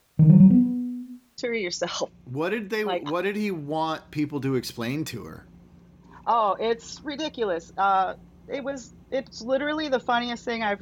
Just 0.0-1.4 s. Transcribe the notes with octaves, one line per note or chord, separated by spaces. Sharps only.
D#3
F#3
F#3
B3